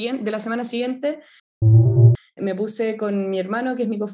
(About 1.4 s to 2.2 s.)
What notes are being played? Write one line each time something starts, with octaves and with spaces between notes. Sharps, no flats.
A2
A#2
C3
A#2